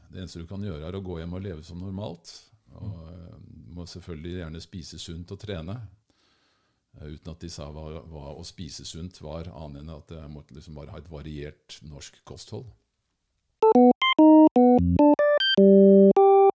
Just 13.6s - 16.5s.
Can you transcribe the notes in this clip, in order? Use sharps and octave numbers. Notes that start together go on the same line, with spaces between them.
A4
B3
C6
D#4
B3
F2
D4
D5
G6
G3
G4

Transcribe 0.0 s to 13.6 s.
Det eneste du kan gjøre, er å gå hjem og leve som normalt. Og eh, må selvfølgelig gjerne spise sunt og trene. Eh, uten at de sa hva, hva å spise sunt var, annet enn at jeg måtte liksom bare ha et variert norsk kosthold.